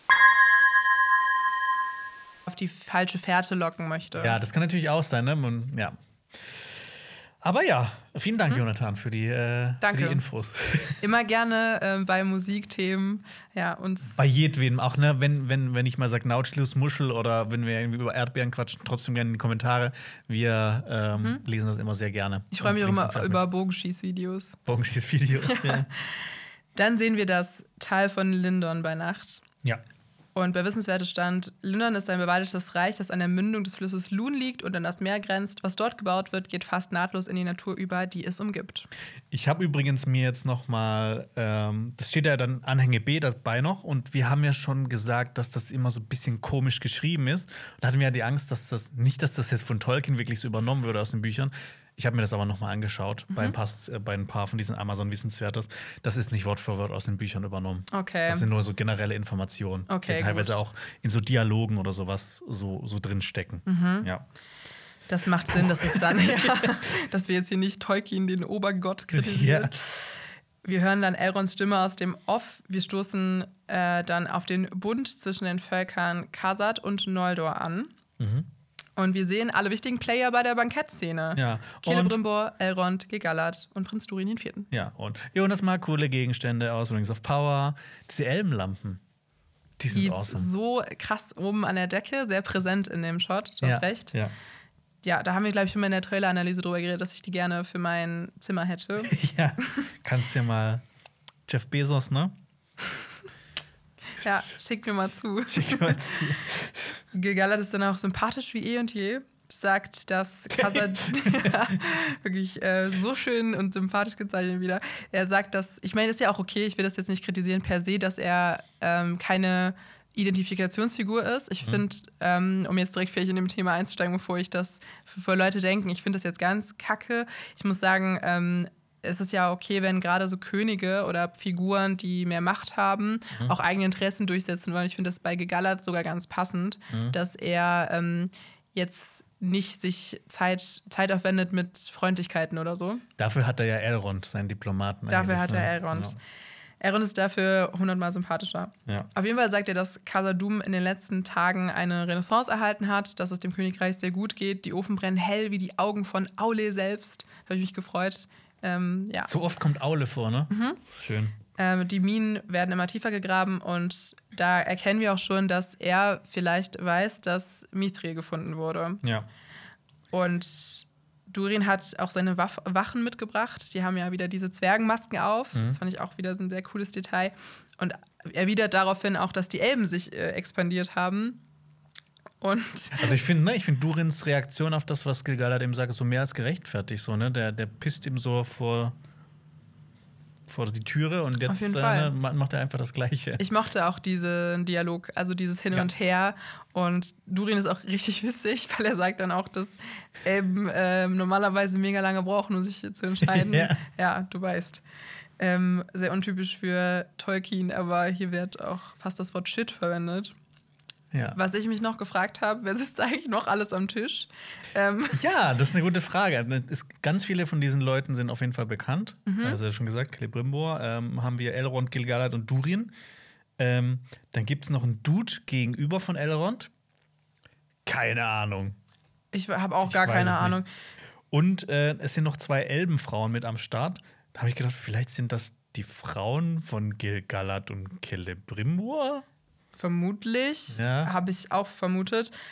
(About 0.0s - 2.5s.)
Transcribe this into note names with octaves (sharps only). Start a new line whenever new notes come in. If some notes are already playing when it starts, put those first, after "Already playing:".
C6 G#6 A#6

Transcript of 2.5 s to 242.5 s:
auf die falsche Fährte locken möchte. Mhm. Ja, das kann natürlich auch sein, ne? Und, ja. Aber ja, vielen Dank, Jonathan, für die, äh, für. Danke. die Infos. Immer gerne ähm, bei Musikthemen ja, uns. Bei jedwem, auch ne, wenn, wenn, wenn ich mal sage Nautilus, Muschel oder wenn wir irgendwie über Erdbeeren quatschen, trotzdem gerne in die Kommentare. Wir ähm, lesen das immer sehr gerne. Ich freue mich auch immer über. Bogenschießvideos. Bogenschießvideos. ja. Dann sehen wir das Tal von Lindon bei Nacht. ja. Und bei Wissenswerte stand, Lindon ist ein bewaldetes Reich, das an der Mündung des Flusses Lun liegt und an das Meer grenzt. Was dort gebaut wird, geht fast nahtlos in die Natur über, die es umgibt. Ich habe übrigens mir jetzt noch mal, ähm, das steht ja dann Anhänge B dabei noch und wir haben ja schon gesagt, dass das immer so ein bisschen komisch geschrieben ist. Und da hatten wir ja die Angst, dass das nicht, dass das jetzt von Tolkien wirklich so übernommen würde aus den Büchern. Ich habe mir das aber noch mal angeschaut bei, ein paar, äh, bei ein paar von diesen Amazon-Wissenswertes. Das ist nicht Wort für Wort aus den Büchern übernommen. Okay. Das sind nur so generelle Informationen, Okay, die teilweise gut. auch in so Dialogen oder sowas so, so drin stecken. Mhm. Ja. Das macht Sinn, dass es dann, ja, dass wir jetzt hier nicht Tolkien, den Obergott, kritisieren. Ja. Wir hören dann Elrons Stimme aus dem Off. Wir stoßen äh, dann auf den Bund zwischen den Völkern Khazad und Noldor an. Mhm. Und wir sehen alle wichtigen Player bei der Bankettszene. Ja. Celebrimbor, Elrond, Gegallert und Prinz Durin den Vierten. Ja, und Jonas mag coole Gegenstände aus Rings of Power. Diese Elbenlampen, die sind Die awesome. so krass oben an der Decke, sehr präsent in dem Shot. Du ja, hast recht. Ja. Ja, da haben wir, glaube ich, schon mal in der Trailer-Analyse drüber geredet, dass ich die gerne für mein Zimmer hätte. ja, kannst ja mal Jeff Bezos, ne? ja, schick mir mal zu. Schick mal zu. Gegallert ist dann auch sympathisch wie eh und je. Sagt, dass Khazad ja, wirklich äh, so schön und sympathisch gezeichnet wieder. Er sagt, dass, ich meine, ist ja auch okay, ich will das jetzt nicht kritisieren per se, dass er ähm, keine Identifikationsfigur ist. Ich finde, ähm, um jetzt direkt vielleicht in dem Thema einzusteigen, bevor ich das für, für Leute denken, ich finde das jetzt ganz kacke. Ich muss sagen, ähm, es ist ja okay, wenn gerade so Könige oder Figuren, die mehr Macht haben, auch eigene Interessen durchsetzen wollen. Ich finde das bei Gegallert sogar ganz passend, dass er ähm, jetzt nicht sich Zeit, Zeit aufwendet mit Freundlichkeiten oder so. Dafür hat er ja Elrond, seinen Diplomaten. Dafür hat er ne? Elrond. Genau. Elrond ist dafür hundertmal sympathischer. Ja. Auf jeden Fall sagt er, dass Khazad-dûm in den letzten Tagen eine Renaissance erhalten hat, dass es dem Königreich sehr gut geht. Die Ofen brennen hell wie die Augen von Aule selbst. Da habe ich mich gefreut. Ähm, ja. So oft kommt Aule vor, ne? Mhm. Schön. Ähm, die Minen werden immer tiefer gegraben und da erkennen wir auch schon, dass er vielleicht weiß, dass Mithril gefunden wurde. Ja. Und Durin hat auch seine Waff Wachen mitgebracht. Die haben ja wieder diese Zwergenmasken auf. Mhm. Das fand ich auch wieder so ein sehr cooles Detail. Und erwidert daraufhin auch, dass die Elben sich äh, expandiert haben. Und Also ich finde, ne, ich finde Durins Reaktion auf das, was Gilgalad ihm sagt, so mehr als gerechtfertigt. So, ne? der, der pisst ihm so vor vor die Türe und jetzt äh, ma- macht er einfach das Gleiche. Ich mochte auch diesen Dialog, also dieses Hin Ja. und Her. Und Durin ist auch richtig witzig, weil er sagt dann auch, dass Elben ähm, normalerweise mega lange brauchen, um sich zu entscheiden. Ja. ja, du weißt. Ähm, sehr untypisch für Tolkien, aber hier wird auch fast das Wort Shit verwendet. Ja. Was ich mich noch gefragt habe, wer sitzt eigentlich noch alles am Tisch? Ähm, Ja, das ist eine gute Frage. Es, ganz viele von diesen Leuten sind auf jeden Fall bekannt. Mhm. Also schon gesagt, Celebrimbor, ähm, haben wir Elrond, Gilgalad und Durin. Ähm, dann gibt es noch einen Dude gegenüber von Elrond. Keine Ahnung. ich habe auch Ich gar keine es nicht. Ahnung. Und äh, es sind noch zwei Elbenfrauen mit am Start. Da habe ich gedacht, vielleicht sind das die Frauen von Gilgalad und Celebrimbor. Vermutlich, Ja. habe ich auch vermutet.